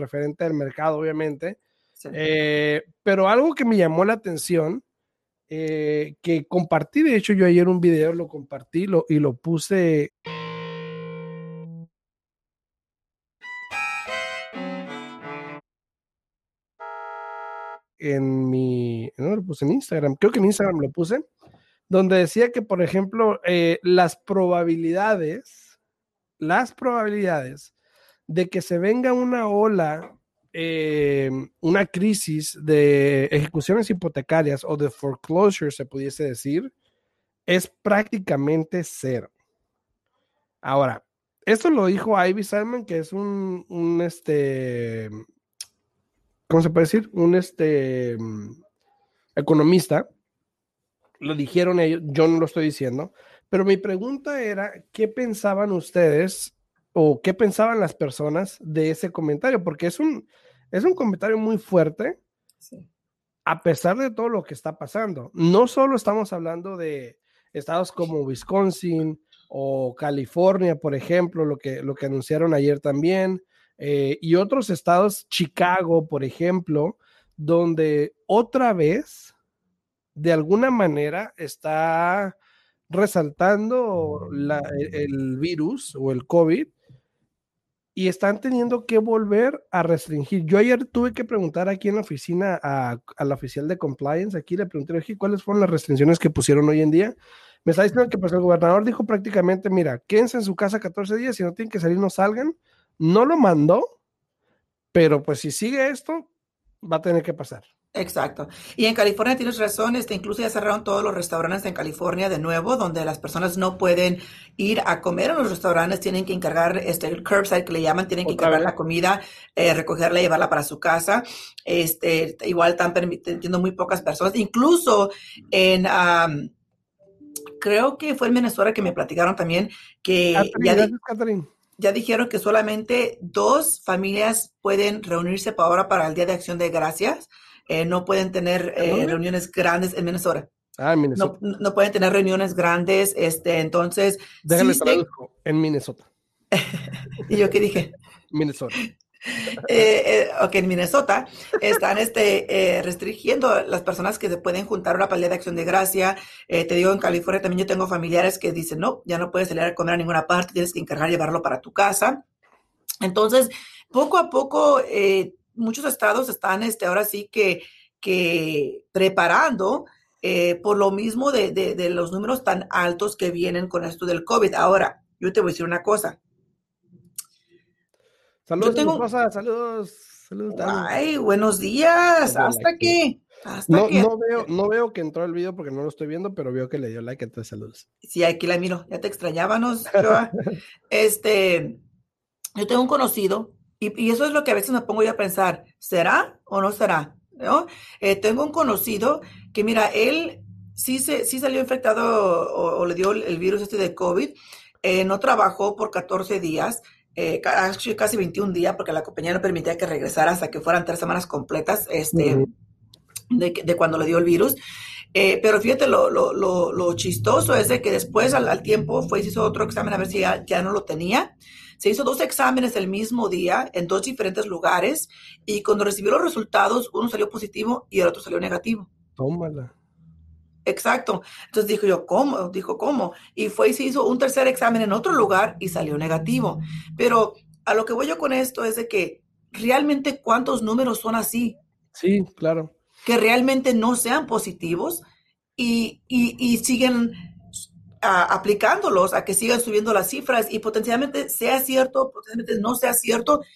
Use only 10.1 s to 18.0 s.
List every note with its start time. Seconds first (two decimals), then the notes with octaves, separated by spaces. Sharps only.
10.26 E3 A#4 C5
13.41 B5
13.70 G5 G#5 A#5 D#6 E6
14.06 C5 D#5 E5 F#5 C6 G6
14.51 F#3 C4 C#4
14.87 D3 B3 E4
15.20 D3 E3
16.80 G#4 A#4 E5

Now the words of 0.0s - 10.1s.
referente al mercado, obviamente. Eh, pero algo que me llamó la atención, eh, que compartí, de hecho, yo ayer un video lo compartí lo, y lo puse